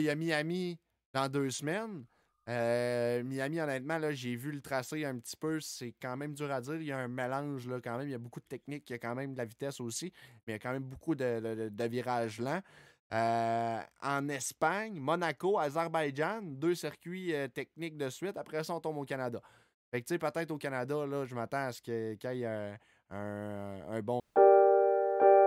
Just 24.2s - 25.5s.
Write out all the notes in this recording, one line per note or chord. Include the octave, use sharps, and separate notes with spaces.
G4 A#4 D5 G5
G4 A#4 D5 G5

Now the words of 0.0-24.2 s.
y a Miami dans deux semaines. Euh, Miami, honnêtement, là, j'ai vu le tracé un petit peu. C'est quand même dur à dire. Il y a un mélange, là, quand même. Il y a beaucoup de technique. Il y a quand même de la vitesse aussi. Mais il y a quand même beaucoup de, virages lents. Euh, en Espagne, Monaco, Azerbaïdjan, deux circuits euh, techniques de suite. Après ça, on tombe au Canada. Fait que, tu sais, peut-être au Canada, là, je m'attends à ce qu'il y ait un, bon